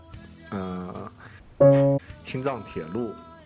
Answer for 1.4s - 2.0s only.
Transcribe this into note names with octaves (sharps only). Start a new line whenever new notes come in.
C#3 C#5